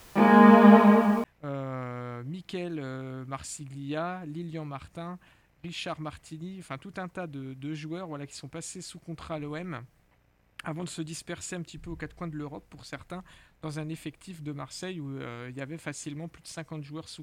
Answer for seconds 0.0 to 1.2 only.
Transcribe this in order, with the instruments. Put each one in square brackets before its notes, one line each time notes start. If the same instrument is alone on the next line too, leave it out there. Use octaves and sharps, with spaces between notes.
[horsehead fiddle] G#3 A#3